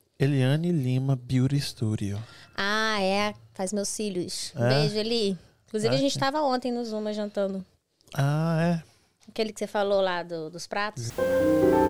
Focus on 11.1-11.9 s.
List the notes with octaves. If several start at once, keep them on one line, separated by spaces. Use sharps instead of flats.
F#2 C5
D#3
F#2 G4
A4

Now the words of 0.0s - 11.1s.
Eliane Lima Beauty Studio. Ah, é. Faz meus cílios. É? Beijo, Eli. Inclusive, a Ah, gente sim. tava ontem no Zuma jantando. Ah, Aquele que você falou lá do- dos pratos.